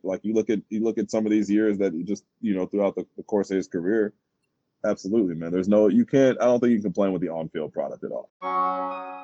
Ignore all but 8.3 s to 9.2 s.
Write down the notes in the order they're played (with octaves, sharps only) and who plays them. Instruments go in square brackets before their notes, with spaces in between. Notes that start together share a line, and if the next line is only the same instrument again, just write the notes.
[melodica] F#3 C#4 F#4 C#6
D#6